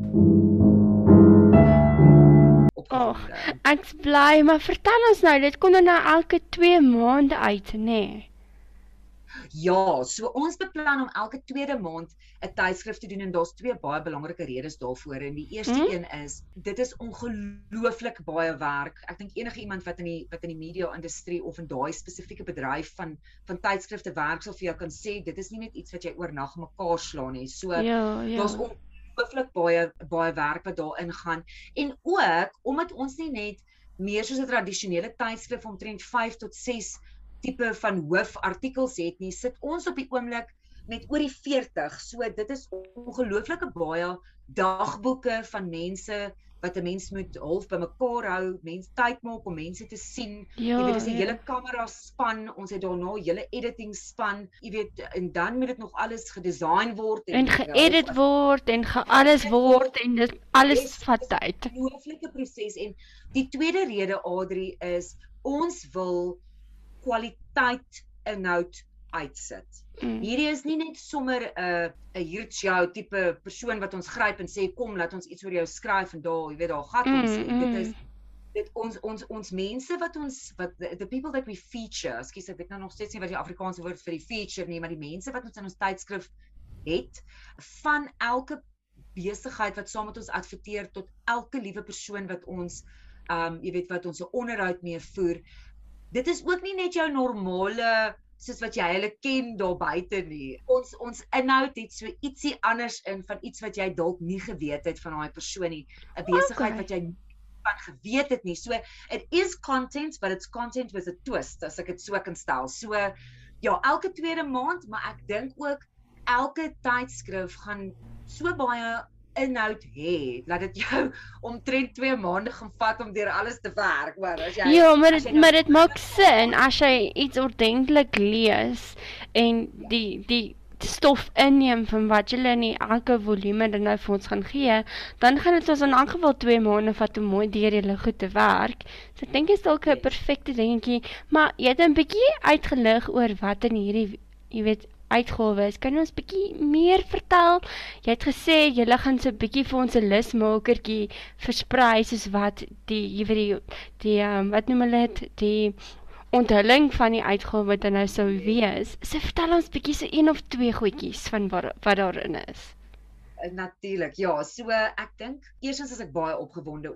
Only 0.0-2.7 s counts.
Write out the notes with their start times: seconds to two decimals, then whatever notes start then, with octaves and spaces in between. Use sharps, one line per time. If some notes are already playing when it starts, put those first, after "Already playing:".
Already playing: G#1
0.13 G2 E3 G#3
0.60 G#1
1.06 G2 E3 G#3
1.53 D2 E5
1.99 D3 F3 G#3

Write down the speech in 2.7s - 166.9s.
Oh, opgewonde. ek's bly, maar vertel ons nou, dit kom dan nou elke 2 maande uit, nê? Nee. Ja, so ons beplan om elke tweede maand 'n tydskrif te doen en daar's twee baie belangrike redes daarvoor. En die eerste Mhm. een is dit is ongelooflik baie werk. Ek dink enige iemand wat in die wat in die media industrie of in daai spesifieke bedryf van van tydskrifte werk sal vir jou kan sê dit is nie net iets wat jy oornag mekaar slaan nie. So Ja, ja. daar's ongelooflik baie baie werk wat daarin gaan en ook omdat ons nie net meer soos 'n tradisionele tydskrif omtrent 5 tot 6 tipe van hoofartikels het nie, sit ons op die oomblik met oor die 40. So dit is ongelooflike baie dagboeke van mense wat 'n mens moet half bymekaar hou, mense tyd maak om mense te sien. ja, jy weet dis 'n ja. hele kamera span, ons het daarna 'n hele editing span. Jy weet en dan moet dit nog alles gedesign word en geëdit word en ge alles word en dit alles vat tyd. ongelooflike proses en die tweede rede Adri is ons wil kwaliteit inhoud uitsit. Mm. Hierdie is nie net sommer 'n uh, 'n here's jou tipe persoon wat ons gryp en sê kom laat ons iets oor jou skryf en daar, jy weet daar gat ons. Mm, Mm, dit is dit ons ons ons mense wat ons wat the, the people that we feature, ekskuus ek weet nou nog steeds nie wat die Afrikaanse woord vir die feature nie, maar die mense wat ons in ons tydskrif het van elke besigheid wat saam met ons adverteer tot elke liewe persoon wat ons um jy weet wat ons 'n onderhoud mee voer. Dit is ook nie net jou normale soos wat jy hulle ken daar buite nie. Ons ons inhoud het so ietsie anders in van iets wat jy dalk nie geweet het van daai persoon nie. 'n Besigheid Okay. wat jy van geweet het nie. So it is content but it's content with a twist as ek dit so kan stel. So ja, elke tweede maand, maar ek dink ook elke tydskrif gaan so baie inhoud hê dat dit jou omtrent 2 maande gaan vat om deur alles te werk, hoor, as jy Ja, maar dit nou- maar dit maak sin as jy iets ordentlik lees en die die stof inneem van wat julle in elke volume dan nou vir ons gaan gee, dan gaan dit ons in elk geval 2 maande vat om mooi deur julle goed te werk. So ek dink is dalk 'n perfekte dingetjie, maar jy het 'n bietjie uitgelig oor wat in hierdie jy weet uitgawe is. Kan jy ons bietjie meer vertel? Jy het gesê jy gaan so 'n bietjie vir ons 'n lusmakertjie versprei soos wat die jy weet die die um, wat noem hulle dit die onthulling van die uitgawe dan nou sou wees. So vertel ons bietjie so een of twee goedjies van wat wat daarin is. Natuurlik. Ja, so ek dink eerstens is ek baie opgewonde